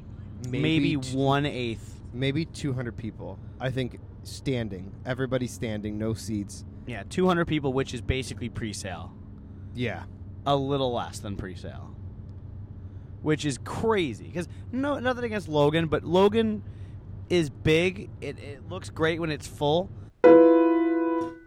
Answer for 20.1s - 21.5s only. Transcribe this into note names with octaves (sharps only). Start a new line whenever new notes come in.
E4 F4 B4